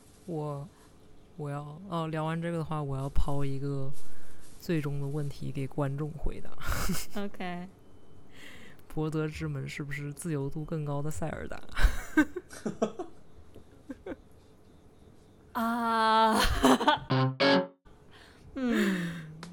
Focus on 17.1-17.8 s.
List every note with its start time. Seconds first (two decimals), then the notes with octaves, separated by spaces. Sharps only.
17.11 C3
17.41 F#3 C#4 G#4 C#5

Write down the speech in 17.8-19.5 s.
嗯。